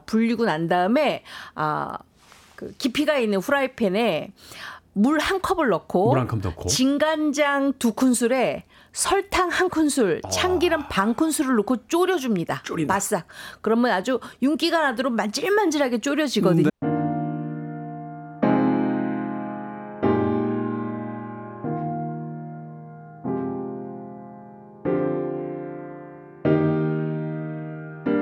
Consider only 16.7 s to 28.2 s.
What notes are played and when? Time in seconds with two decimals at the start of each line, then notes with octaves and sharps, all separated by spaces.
16.82 D#3 A#3 D4 F4
18.42 C3 F3 G#3 C4 D#4
20.03 A#2 G#3 D#4 G4
21.64 D#3 A#3 F4
23.24 C3 F3 G#3 C4 G4
24.85 D3 F3 C4 G4
26.45 D#3 A#3 D#4 G4
28.06 G3 A#3 D4